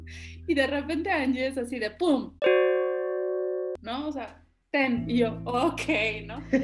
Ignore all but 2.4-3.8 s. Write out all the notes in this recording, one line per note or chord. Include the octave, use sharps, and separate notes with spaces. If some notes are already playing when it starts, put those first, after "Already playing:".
F#4 C5 D5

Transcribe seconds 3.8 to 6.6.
¿no? O sea, ten. Y yo, ok, ¿no?